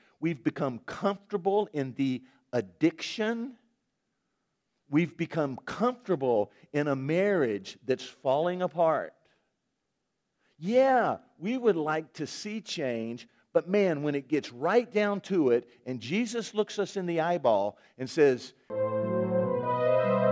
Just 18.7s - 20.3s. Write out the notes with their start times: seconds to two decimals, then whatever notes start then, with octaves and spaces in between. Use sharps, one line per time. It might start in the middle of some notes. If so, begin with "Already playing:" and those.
Already playing: A2 A3 C5
18.82 A2
19.02 F#3
19.22 A2
19.43 B2 B4
19.63 B2 B4 D#5
19.83 B2 C5 E5
20.03 G3 C5